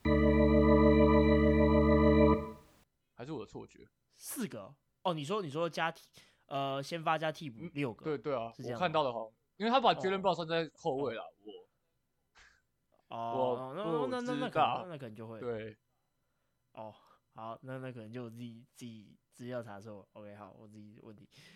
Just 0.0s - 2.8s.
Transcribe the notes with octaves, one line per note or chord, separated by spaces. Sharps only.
D2 A3 D#4 D5 B5